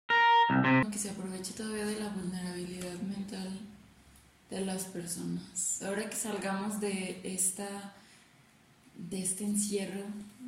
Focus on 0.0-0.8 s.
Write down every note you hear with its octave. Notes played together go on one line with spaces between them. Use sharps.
A#4
C2
C3